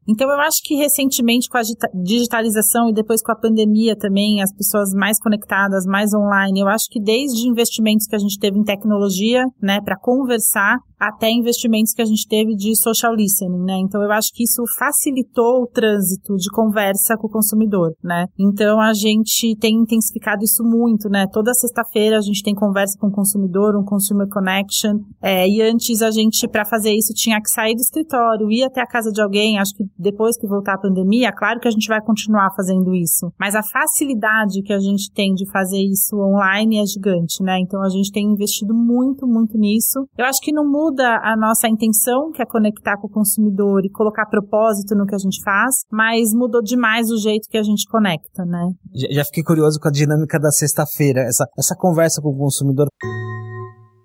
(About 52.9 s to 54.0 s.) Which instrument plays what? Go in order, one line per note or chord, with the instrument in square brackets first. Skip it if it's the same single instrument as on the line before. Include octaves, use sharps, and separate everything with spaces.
[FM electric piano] A2 F#4 C6 A#6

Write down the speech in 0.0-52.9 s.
Então eu acho que recentemente com a digitalização e depois com a pandemia também, as pessoas mais conectadas, mais online, eu acho que desde investimentos que a gente teve em tecnologia, né, para conversar, até investimentos que a gente teve de social listening, né? Então eu acho que isso facilitou o trânsito de conversa com o consumidor, né? Então a gente tem intensificado isso muito, né? Toda sexta-feira a gente tem conversa com o consumidor, um consumer connection, é, e antes a gente para fazer isso tinha que sair do escritório, ir até a casa de alguém. Acho que depois que voltar a pandemia, claro que a gente vai continuar fazendo isso, mas a facilidade que a gente tem de fazer isso online é gigante, né? Então a gente tem investido muito, muito nisso. Eu acho que não muda muda a nossa intenção, que é conectar com o consumidor e colocar propósito no que a gente faz, mas mudou demais o jeito que a gente conecta, né? Já, já fiquei curioso com a dinâmica da sexta-feira, essa, essa conversa com o consumidor,